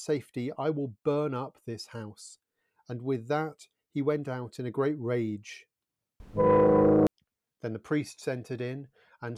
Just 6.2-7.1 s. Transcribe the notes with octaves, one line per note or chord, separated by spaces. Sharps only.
G#2 D#3 F#3 B4